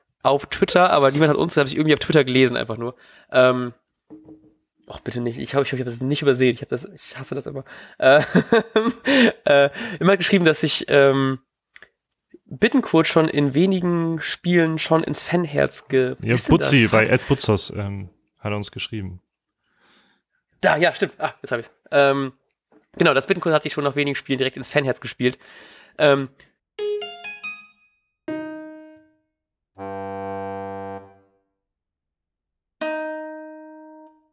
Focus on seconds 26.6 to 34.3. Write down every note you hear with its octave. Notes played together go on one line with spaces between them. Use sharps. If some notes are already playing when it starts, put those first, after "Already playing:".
G#4
F5
G#5
D#6
D#4
G2
D#4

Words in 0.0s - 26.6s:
auf Twitter, aber niemand hat uns, das habe ich irgendwie auf Twitter gelesen, einfach nur. Ähm, Och, bitte nicht. Ich hoffe, ich, hab, ich habe das nicht übersehen. Ich, hab das, ich hasse das immer. Äh, äh, immer geschrieben, dass ich ähm, Bittenkurt schon in wenigen Spielen schon ins Fanherz ge... Ja, Butzi bei Ed Butzos ähm, hat er uns geschrieben. Da, ja, stimmt. Ah, jetzt habe ich ähm, Genau, das Bittenkurt hat sich schon nach wenigen Spielen direkt ins Fanherz gespielt. Ähm,